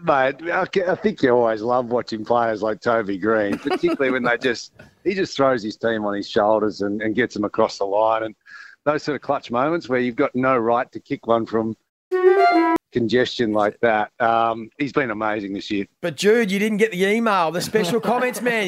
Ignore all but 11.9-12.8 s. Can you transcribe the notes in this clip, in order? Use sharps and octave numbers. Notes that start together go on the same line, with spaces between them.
F#4
G4
F5
E4